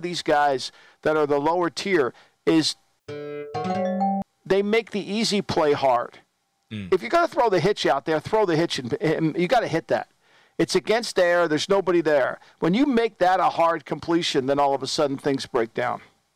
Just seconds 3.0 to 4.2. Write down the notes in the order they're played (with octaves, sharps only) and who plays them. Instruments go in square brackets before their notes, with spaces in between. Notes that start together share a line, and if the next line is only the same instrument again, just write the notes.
[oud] D3
[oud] D#3 [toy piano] F#5
[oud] F#3
[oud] G3 [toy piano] F#5
[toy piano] D#5
G5